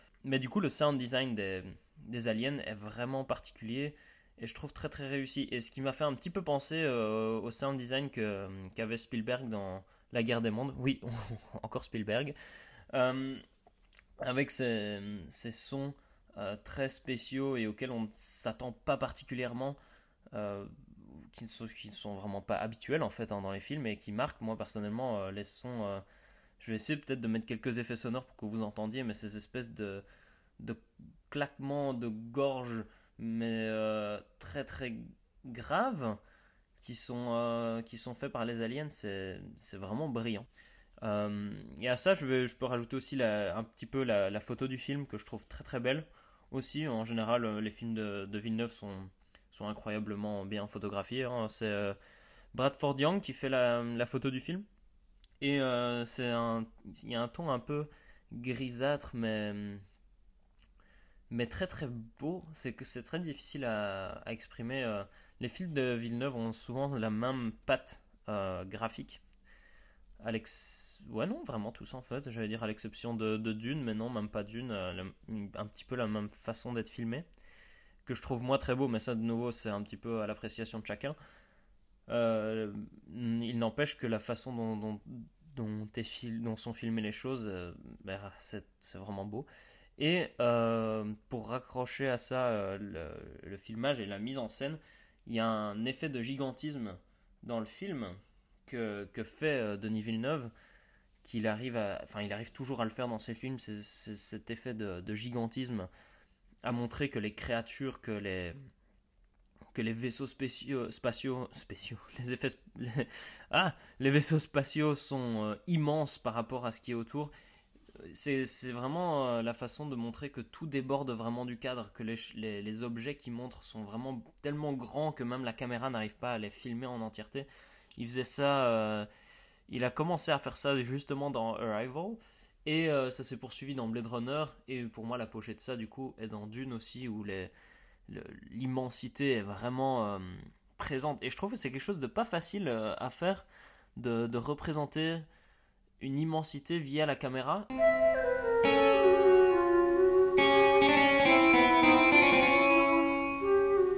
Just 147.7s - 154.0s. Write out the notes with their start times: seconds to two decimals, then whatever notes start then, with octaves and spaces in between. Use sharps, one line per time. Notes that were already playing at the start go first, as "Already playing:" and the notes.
Already playing: C4
147.78 E5
148.00 E5
148.15 C5
148.23 B4
148.43 A#4
148.65 C#4 A4
148.94 G4
149.03 F#4
149.13 G4
149.23 F#4
149.52 F4
149.96 F#4
150.38 C#4 G4
150.82 C#4
150.89 D4
150.97 C#4
151.20 C#4
151.25 C4 E4
151.53 B3
151.68 E4
151.82 C4 D#4
151.94 E4
152.11 D4 F4
152.22 C#4
152.33 C4
152.43 C#4
152.55 E4
153.41 G4
153.77 F#4